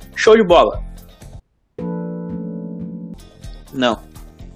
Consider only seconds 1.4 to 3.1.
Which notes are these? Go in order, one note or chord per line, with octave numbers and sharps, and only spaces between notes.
F3 A#3 D4 A4 B4
D#3 F#3 A3 C#4
D#3 F#3 A3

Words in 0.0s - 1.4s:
Show de bola.